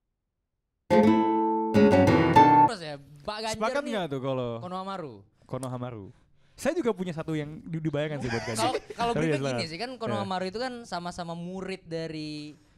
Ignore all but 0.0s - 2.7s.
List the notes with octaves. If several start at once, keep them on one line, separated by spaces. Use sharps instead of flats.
F3 G#3 A3
A3 E4
D2 G#3 C#4
G2 F#3 C#4
F2 B2 D#3 E3
B2 D#3 D4 A4 A5